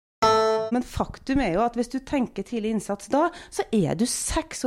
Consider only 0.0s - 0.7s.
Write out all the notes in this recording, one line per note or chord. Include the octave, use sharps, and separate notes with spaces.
A3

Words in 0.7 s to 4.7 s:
Men faktum er jo at hvis du tenker tidlig innsats da, så er du seks